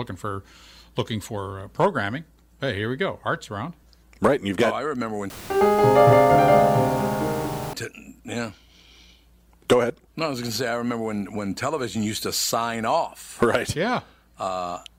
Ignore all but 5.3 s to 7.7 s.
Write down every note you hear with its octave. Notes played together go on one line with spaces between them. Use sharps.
G4
G#3 G#4
G#4
C3
D5 F5
C3
D5 F5
D2 F5
G5
G#3 D5 F5
C3
G#3
D#3
D#3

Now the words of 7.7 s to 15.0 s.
T- yeah. Go ahead. No, I was going to say I remember when when television used to sign off. Right. Yeah. Uh,